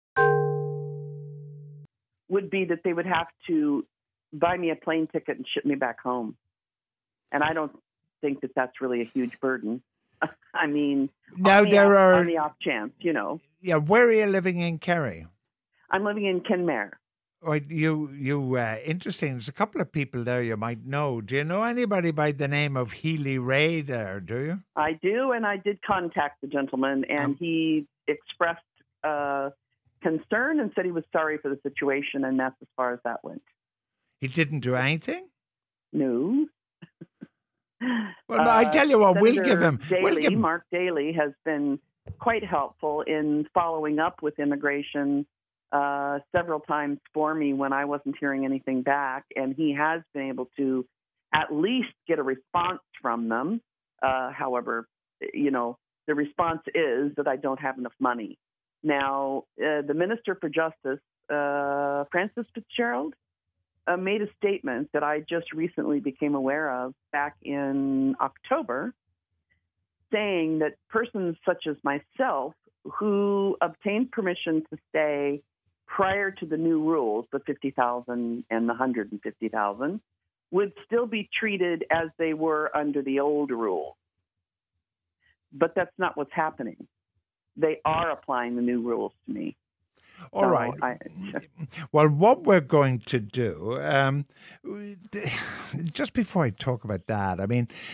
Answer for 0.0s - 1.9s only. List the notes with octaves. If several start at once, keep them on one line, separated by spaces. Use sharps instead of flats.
D3 G#4 A#4 G5 C6 G6